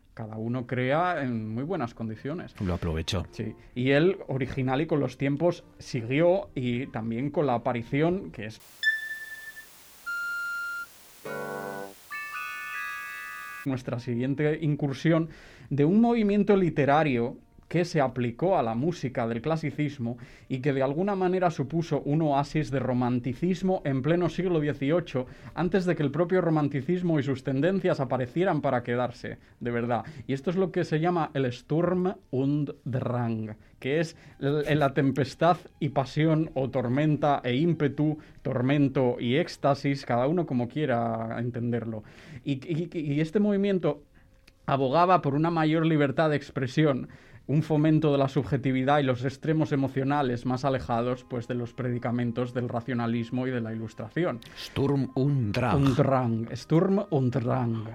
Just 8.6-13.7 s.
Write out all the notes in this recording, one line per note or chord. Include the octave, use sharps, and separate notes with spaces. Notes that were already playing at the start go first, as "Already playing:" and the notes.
A6
F6
D2 G2 A4 B4 C#5 C#6 F6
D6 A6 C#7 E7
D6 D#6 F#6 D#7 E7
G#6 B6 D#7 E7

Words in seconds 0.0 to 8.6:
cada uno crea en muy buenas condiciones. Lo aprovechó. Sí. Y él, original y con los tiempos, siguió y también con la aparición, que es